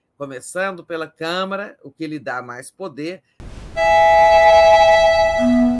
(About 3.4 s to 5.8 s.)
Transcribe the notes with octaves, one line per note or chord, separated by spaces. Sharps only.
E5 G#5
B3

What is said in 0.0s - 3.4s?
começando pela Câmara, o que lhe dá mais poder,